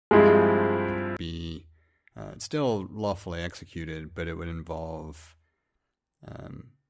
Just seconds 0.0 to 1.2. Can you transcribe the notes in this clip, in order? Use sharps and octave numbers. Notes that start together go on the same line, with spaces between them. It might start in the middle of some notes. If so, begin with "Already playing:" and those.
G2 F3 G#3 C4 E4